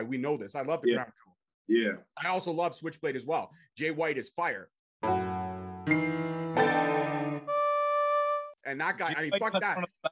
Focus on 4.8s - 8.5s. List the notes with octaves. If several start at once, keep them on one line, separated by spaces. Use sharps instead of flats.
F#2 A2 F#4
D#3 E3 C7
D3 B3 D#4 A4 G5 A6
D5